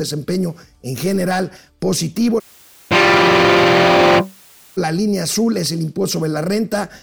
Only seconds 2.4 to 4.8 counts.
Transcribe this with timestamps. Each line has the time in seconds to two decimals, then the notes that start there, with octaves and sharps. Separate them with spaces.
2.92 F3 G3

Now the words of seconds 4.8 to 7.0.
La línea azul es el impuesto sobre la renta,